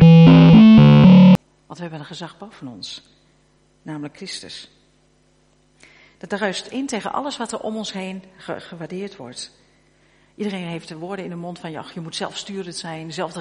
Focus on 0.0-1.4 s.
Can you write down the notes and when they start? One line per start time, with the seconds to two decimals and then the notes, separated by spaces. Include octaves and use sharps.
0.01 E3
0.27 C4
0.53 A3
0.77 D3
1.04 F#3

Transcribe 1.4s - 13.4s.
Want we hebben een gezag boven ons. Namelijk Christus. Dat ruist in tegen alles wat er om ons heen gewaardeerd wordt. Iedereen heeft de woorden in de mond van, ja, je moet zelfsturend zijn, zelf de